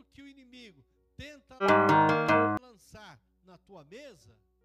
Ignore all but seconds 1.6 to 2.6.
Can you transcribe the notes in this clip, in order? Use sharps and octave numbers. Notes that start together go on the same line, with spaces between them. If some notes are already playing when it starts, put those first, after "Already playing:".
Already playing: G3
G#2
D#3
A#3
G#2